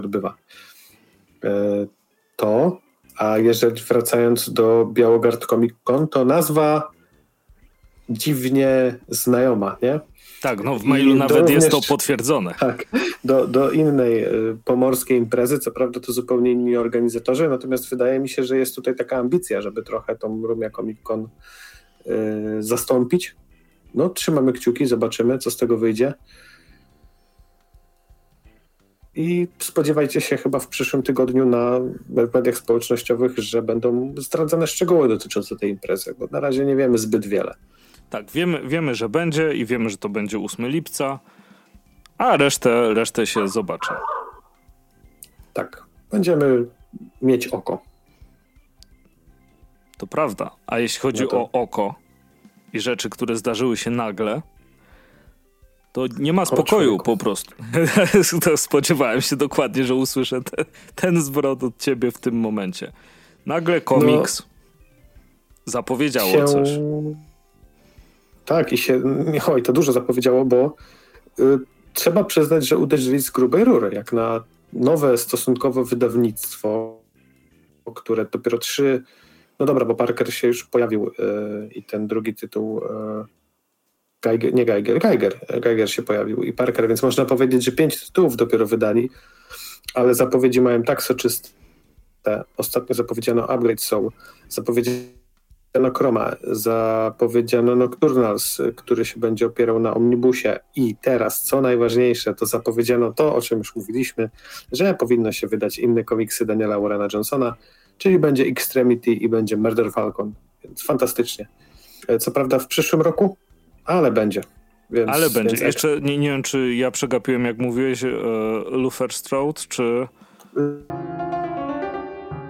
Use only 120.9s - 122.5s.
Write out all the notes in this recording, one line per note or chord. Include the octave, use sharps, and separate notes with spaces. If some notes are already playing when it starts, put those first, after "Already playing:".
Already playing: C#3 E3 F4
F4
F4
E4
C#4
D4
G4
G4
C#3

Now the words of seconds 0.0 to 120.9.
odbywa. E, to, a jeżeli wracając do Białogard Comic Con, to nazwa dziwnie znajoma, nie? Tak, no w mailu I nawet również, jest to potwierdzone. Tak, do, do innej y, pomorskiej imprezy, co prawda to zupełnie inni organizatorzy, natomiast wydaje mi się, że jest tutaj taka ambicja, żeby trochę tą Rumia Comic Con zastąpić. No, trzymamy kciuki, zobaczymy, co z tego wyjdzie. I spodziewajcie się chyba w przyszłym tygodniu na mediach społecznościowych, że będą zdradzane szczegóły dotyczące tej imprezy, bo na razie nie wiemy zbyt wiele. Tak, wiemy, wiemy, że będzie i wiemy, że to będzie 8 lipca, a resztę, resztę się zobaczy. Tak, będziemy mieć oko. To prawda. A jeśli chodzi no to... o oko i rzeczy, które zdarzyły się nagle, to nie ma spokoju po prostu. Spodziewałem się dokładnie, że usłyszę te, ten zwrot od ciebie w tym momencie. Nagle komiks no, zapowiedziało się... coś. Tak, i się, oj, to dużo zapowiedziało, bo y, trzeba przyznać, że uderzyli z grubej rury, jak na nowe stosunkowo wydawnictwo, które dopiero trzy, no dobra, bo Parker się już pojawił y, i ten drugi tytuł y, Geiger, nie Geiger, Geiger, Geiger się pojawił i Parker, więc można powiedzieć, że pięć tytułów dopiero wydali, ale zapowiedzi mają tak soczyste. Ostatnio zapowiedziano Upgrade Soul, zapowiedziano Chroma, zapowiedziano Nocturnals, który się będzie opierał na Omnibusie i teraz, co najważniejsze, to zapowiedziano to, o czym już mówiliśmy, że powinno się wydać inne komiksy Daniela Warrena Johnsona, czyli będzie Extremity i będzie Murder Falcon, więc fantastycznie. E, co prawda w przyszłym roku, ale będzie. Więc, ale będzie. Więc Jeszcze nie, nie wiem, czy ja przegapiłem, jak mówiłeś, e, Luther Strode, czy...